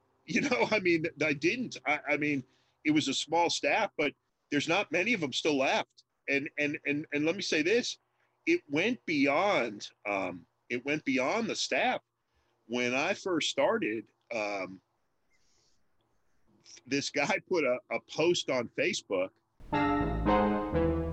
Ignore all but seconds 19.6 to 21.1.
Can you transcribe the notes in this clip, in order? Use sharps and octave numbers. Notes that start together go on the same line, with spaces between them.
G1 D4 G#4 F5 E6 A#6
A1
G#3 D#4 G#4 A4 C5 F#5
D#2 E3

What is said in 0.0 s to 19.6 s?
You know, I mean, I didn't. I, I mean, it was a small staff, but there's not many of them still left. And and and and let me say this, it went beyond um, it went beyond the staff. When I first started, um, this guy put a, a post on Facebook